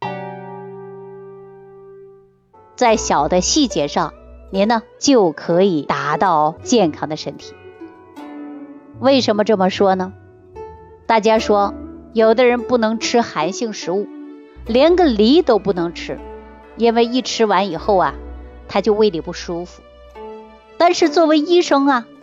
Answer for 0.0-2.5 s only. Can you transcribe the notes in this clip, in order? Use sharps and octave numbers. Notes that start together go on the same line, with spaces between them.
C3 F#3 G4 D5 F#5 G#5 A#5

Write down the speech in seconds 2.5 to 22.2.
在小的细节上，您呢就可以达到健康的身体。为什么这么说呢？大家说，有的人不能吃寒性食物，连个梨都不能吃，因为一吃完以后啊。他就胃里不舒服，但是作为医生啊，